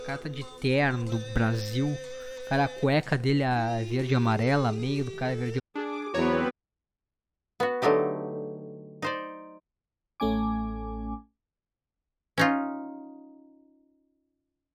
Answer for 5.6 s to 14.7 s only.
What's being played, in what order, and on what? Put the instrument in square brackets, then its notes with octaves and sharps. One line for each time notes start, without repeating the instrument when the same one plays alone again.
[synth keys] D4 [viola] G#4 [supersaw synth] D6
[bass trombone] E2 [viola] F#3 B3 [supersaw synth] C4 B4 [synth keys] F#4 C#5 A#5
[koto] B3 F#4
D3 F#3 A3 D#4 G4
D#4 C5 D5
[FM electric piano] A1 A3 C#4 G#5 D6
[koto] C#4 D#4 F4